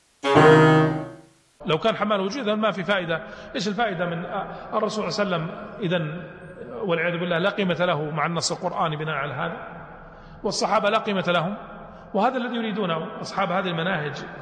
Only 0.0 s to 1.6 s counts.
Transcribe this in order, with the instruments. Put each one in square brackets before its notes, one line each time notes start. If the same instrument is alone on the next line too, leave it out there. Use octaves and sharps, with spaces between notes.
[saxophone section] C#3
[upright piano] C2 C3 F#3 C#4 F4 [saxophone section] D#3